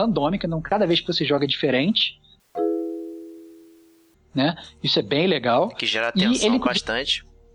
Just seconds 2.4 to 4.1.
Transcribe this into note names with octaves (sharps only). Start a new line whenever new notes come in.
E4 G#4 B4 F5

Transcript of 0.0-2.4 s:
randômica, não cada vez que você joga é diferente,